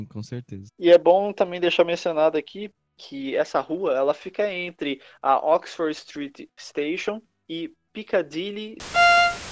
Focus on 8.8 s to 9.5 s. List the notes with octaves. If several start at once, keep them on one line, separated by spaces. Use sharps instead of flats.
F5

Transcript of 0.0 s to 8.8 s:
com certeza. E é bom também deixar mencionado aqui que essa rua ela fica entre a Oxford Street Station e Piccadilly